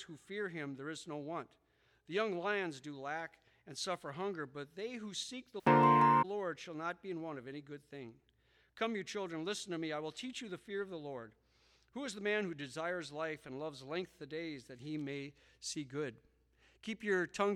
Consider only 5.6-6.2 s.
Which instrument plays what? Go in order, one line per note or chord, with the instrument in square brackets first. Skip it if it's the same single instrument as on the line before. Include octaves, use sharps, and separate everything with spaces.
[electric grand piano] D3 A#3 F4 C5 [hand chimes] A#5
[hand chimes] C6
A#5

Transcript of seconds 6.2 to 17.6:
Lord shall not be in want of any good thing. Come, you children, listen to me. I will teach you the fear of the Lord. Who is the man who desires life and loves length of days that he may see good? Keep your tongue